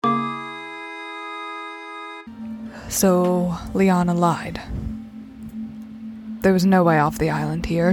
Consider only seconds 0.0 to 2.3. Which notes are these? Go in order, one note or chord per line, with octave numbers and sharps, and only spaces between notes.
C#3 A#3 E4 G#4 D6 D#6